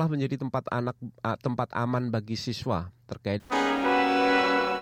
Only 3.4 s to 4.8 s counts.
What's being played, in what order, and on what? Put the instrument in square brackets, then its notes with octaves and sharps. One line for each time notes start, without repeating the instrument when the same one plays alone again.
[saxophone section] G3 A#3 C#4 [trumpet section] B3 D#4 G#4
[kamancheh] F#4 E6 [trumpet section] B4